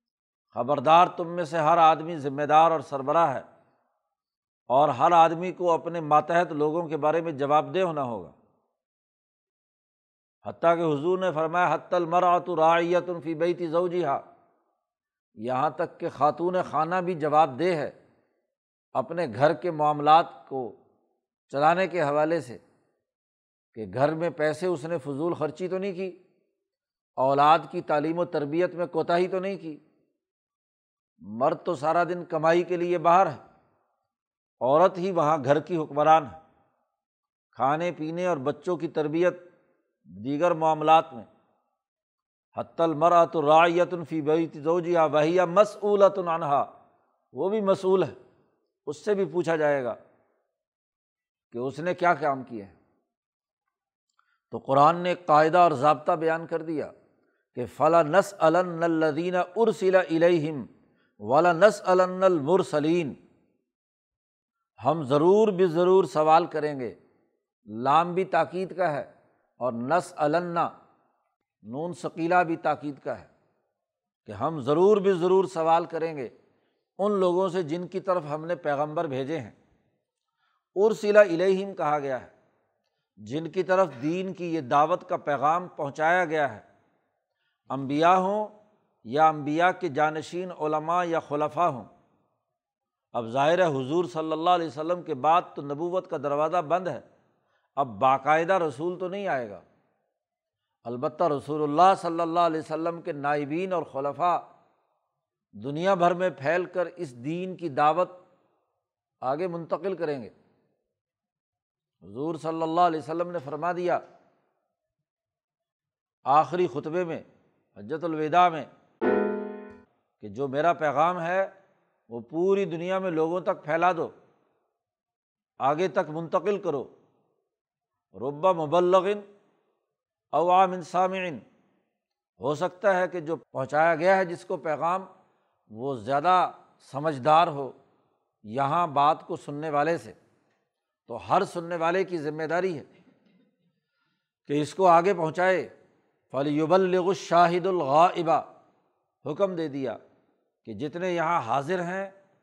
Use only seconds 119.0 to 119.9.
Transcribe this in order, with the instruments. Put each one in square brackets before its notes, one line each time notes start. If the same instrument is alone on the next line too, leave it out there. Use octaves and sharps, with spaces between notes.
[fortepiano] G#3 B3 F4 F#4 A4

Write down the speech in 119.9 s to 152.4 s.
کہ جو میرا پیغام ہے وہ پوری دنیا میں لوگوں تک پھیلا دو، آگے تک منتقل کرو۔ ربا مبلغن عوام انسامعین ہو سکتا ہے کہ جو پہنچایا گیا ہے، جس کو پیغام، وہ زیادہ سمجھدار ہو یہاں بات کو سننے والے سے۔ تو ہر سننے والے کی ذمہ داری ہے کہ اس کو آگے پہنچائے۔ فلیب الغ شاہد الغا حکم دے دیا۔ کہ جتنے یہاں حاضر ہیں،